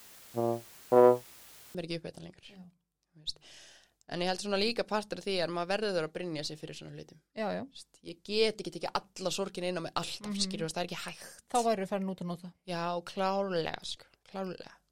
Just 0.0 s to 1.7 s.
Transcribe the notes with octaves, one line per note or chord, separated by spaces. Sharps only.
A#2
B2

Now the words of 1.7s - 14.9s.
mér ekki upp en ég held svona líka partur af því að maður verður að brinja sig fyrir svona hlutum. Já, já, Þú veist, ég get ekki tekið alla sorgin inn á mig alltaf, mm Mhm. það er ekki hægt. Þá væri farin út að nota. Já, klálega, sko, klálega